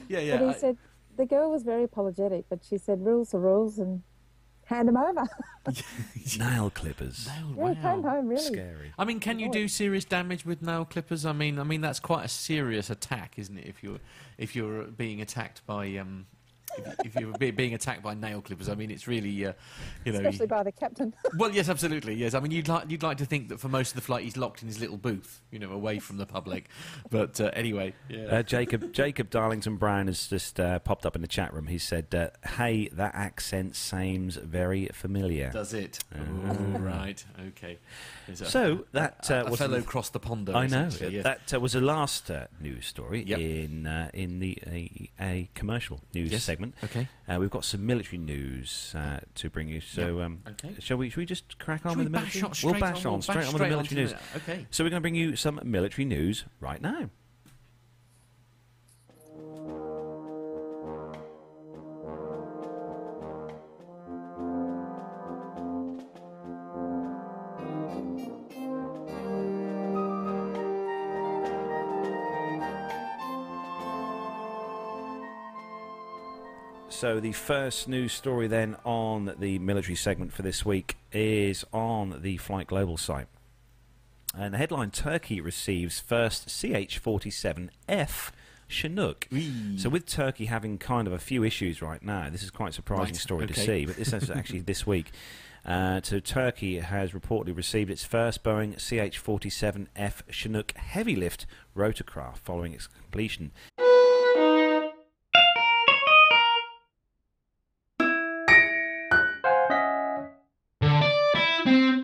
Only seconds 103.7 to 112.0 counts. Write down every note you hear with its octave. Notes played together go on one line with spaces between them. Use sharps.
B4
D#4
F5
A#4
C#5
D#5
A#4
E4
A#6 C#7 D7
F#6
C5 F5 F#5 G#5
C#4 D#5 E5 F#5 B6
D3
D5
E4
C4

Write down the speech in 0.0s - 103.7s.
Yeah, yeah. but he I- said the girl was very apologetic, but she said, "Rules are rules," and hand them over. Nail clippers. Oh, yeah, he came wow. home really. Scary. I mean, can you do serious damage with nail clippers? I mean, I mean that's quite a serious attack, isn't it? If you're if you're being attacked by um, if, if you're being attacked by nail clippers, I mean, it's really uh, you know. especially by the captain. well, yes, absolutely, yes. I mean, you'd like you'd like to think that for most of the flight he's locked in his little booth, you know, away from the public. But uh, anyway, yeah. Uh, Jacob Jacob Darlington Brown has just uh, popped up in the chat room. He said, uh, "Hey, that accent seems very familiar." Does it? Uh, right. Okay. A- So that a, uh, a was fellow the- crossed the pond. I know yeah. that uh, was the last uh, news story Yep. in uh, in the a, a commercial news Yes. segment. Okay. Uh, we've got some military news uh, to bring you. So, um, Okay. shall we? Shall we just crack on Shall with the bash military? on straight we'll bash on, on, we'll straight bash on with the military news. okay. So we're going to bring you some military news right now. So the first news story then on the military segment for this week is on the Flight Global site. And the headline Turkey receives first CH-47F Chinook. So with Turkey having kind of a few issues right now, this is quite a surprising Right, story to see, but this is actually this week. Uh, so Turkey has reportedly received its first Boeing CH-47F Chinook heavy lift rotorcraft following its completion